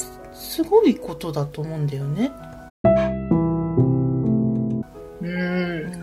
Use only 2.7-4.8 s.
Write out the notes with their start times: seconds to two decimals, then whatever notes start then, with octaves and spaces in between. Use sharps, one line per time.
2.84 C2 E5
3.31 E3
3.77 C3
4.23 A3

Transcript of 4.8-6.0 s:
うん。